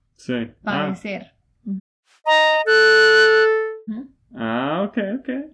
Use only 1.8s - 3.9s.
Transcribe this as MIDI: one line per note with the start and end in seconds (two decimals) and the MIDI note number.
2.26 2.60 75
2.26 2.61 82
2.67 3.80 69
2.67 3.44 90